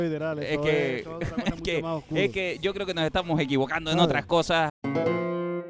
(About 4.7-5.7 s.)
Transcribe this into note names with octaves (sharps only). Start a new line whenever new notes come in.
C#3
E3
F3